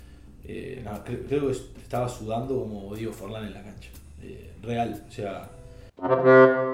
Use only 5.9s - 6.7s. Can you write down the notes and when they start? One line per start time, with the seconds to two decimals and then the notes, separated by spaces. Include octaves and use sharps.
6.00 F#2
6.07 C3
6.15 F2
6.22 C3